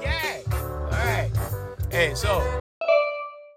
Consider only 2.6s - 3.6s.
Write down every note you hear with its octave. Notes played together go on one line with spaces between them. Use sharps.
E5
D5